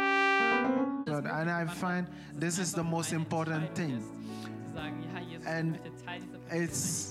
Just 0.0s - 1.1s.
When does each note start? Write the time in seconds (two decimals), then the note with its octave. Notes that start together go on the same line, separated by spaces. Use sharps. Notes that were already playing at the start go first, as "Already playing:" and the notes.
Already playing: C#4 G4
0.40 A#3
0.51 B3
0.64 C4
0.76 C#4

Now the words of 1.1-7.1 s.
world. And I find this is the most important thing. ist, Zu sagen, ja, Jesus, And ich möchte Teil dieser Familie It's